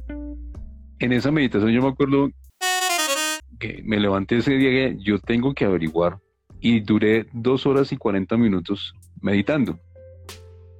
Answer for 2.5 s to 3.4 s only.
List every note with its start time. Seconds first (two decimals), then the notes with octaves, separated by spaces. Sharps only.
2.62 F#4
2.80 F#4
2.89 F4
2.98 D#4
3.07 C#4
3.15 D#4